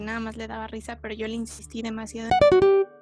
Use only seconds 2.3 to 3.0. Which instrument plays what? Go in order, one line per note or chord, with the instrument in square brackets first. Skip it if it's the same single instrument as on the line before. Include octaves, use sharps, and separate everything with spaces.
[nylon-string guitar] F#5
D5
F#4
G4